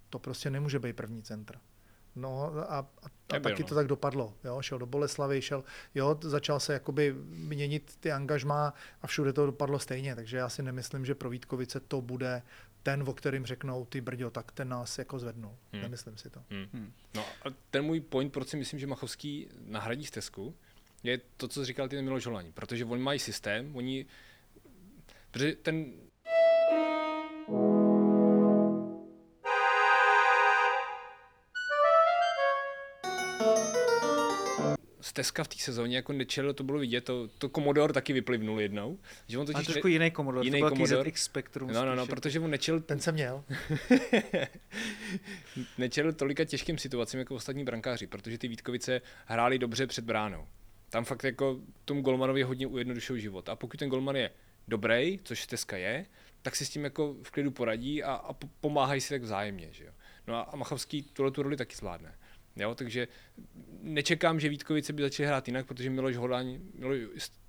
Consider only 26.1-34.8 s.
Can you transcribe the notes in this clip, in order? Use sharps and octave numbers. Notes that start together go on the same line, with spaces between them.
E5
D#4
B2 E3 G#3
G#4 B4 C5 G5 A#5
F#6
D5
E5
F5
G6
C#5
F#4
F#5
A3
D#5
B4
A#4
D4
A#5
G4
C5
D2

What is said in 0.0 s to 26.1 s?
To prostě nemůže být první centr. No a, a, a taky no. to tak dopadlo. Jo? Šel do Boleslavy, šel, jo, začal se jakoby měnit ty angažmá a všude to dopadlo stejně. Takže já si nemyslím, že pro Vítkovice to bude ten, o kterým řeknou ty brďo, tak ten nás jako zvednou. Hmm. Nemyslím si to. Hmm. Hmm. No a ten můj point, proč si myslím, že Machovský nahradí stezku, je to, co říkal ty Miloš Holaň, protože oni mají systém, oni, protože ten